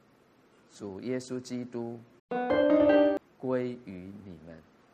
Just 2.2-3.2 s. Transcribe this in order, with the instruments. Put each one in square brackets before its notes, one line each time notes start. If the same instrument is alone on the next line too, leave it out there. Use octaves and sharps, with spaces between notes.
[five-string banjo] B3
[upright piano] D4 [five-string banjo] C5
[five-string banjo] D#4
[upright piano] D4
[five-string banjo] G4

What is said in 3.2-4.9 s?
归于你们。